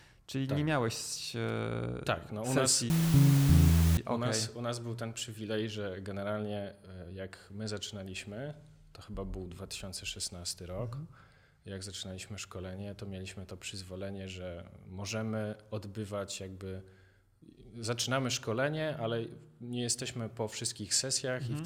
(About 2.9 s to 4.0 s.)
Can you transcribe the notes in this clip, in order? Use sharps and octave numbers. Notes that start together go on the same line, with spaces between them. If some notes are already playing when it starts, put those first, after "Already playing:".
Already playing: E3
C#3
E2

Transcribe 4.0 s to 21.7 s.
Nas, okay. u, nas, u nas był ten przywilej, że generalnie e, jak my zaczynaliśmy, to chyba był 2016 rok, mhm. jak zaczynaliśmy szkolenie, to mieliśmy to przyzwolenie, że możemy odbywać jakby zaczynamy szkolenie, ale nie jesteśmy po wszystkich sesjach mhm. i w mhm.